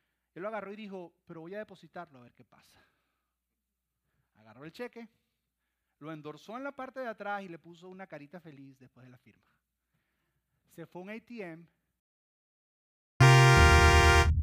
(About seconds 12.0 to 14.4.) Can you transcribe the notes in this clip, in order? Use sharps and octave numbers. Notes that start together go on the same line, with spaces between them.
C3 F4 G4 A#4
E1 D2